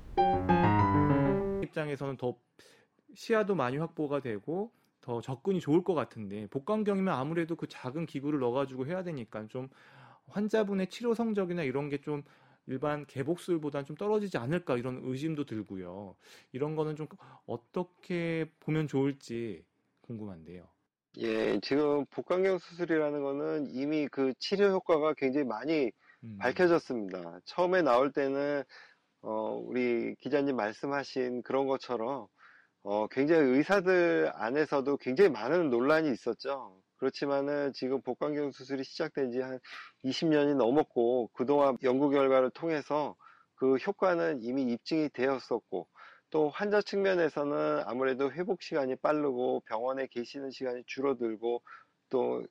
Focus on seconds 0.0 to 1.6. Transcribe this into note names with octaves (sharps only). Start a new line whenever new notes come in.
F#3 G5
F#2
F3 G#5
G#2 A#5
G2 B5
D3
C#3
G3
G3